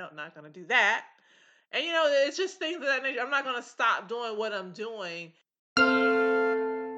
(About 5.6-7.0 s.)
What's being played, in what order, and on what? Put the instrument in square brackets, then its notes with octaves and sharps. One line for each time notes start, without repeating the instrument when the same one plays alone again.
[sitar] A3 [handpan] C4 C5 [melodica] F5 [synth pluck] F6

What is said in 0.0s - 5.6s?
No, not gonna do that. And you know, it's just things of that nature. I'm not gonna stop doing what I'm doing.